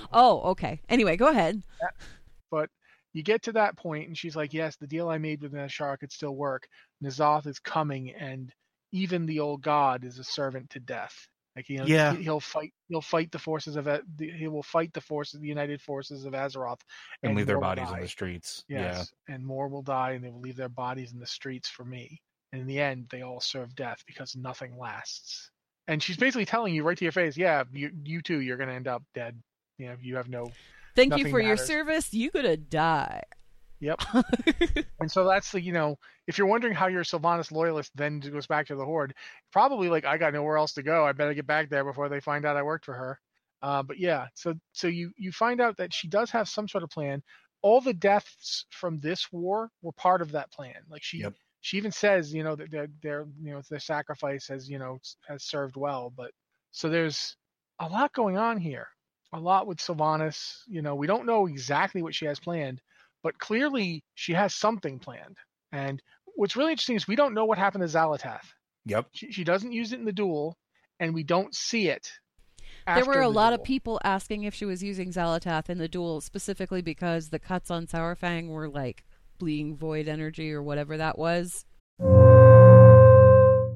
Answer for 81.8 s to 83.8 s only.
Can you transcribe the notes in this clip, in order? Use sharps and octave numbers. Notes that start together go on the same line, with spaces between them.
F#2 A#2 C5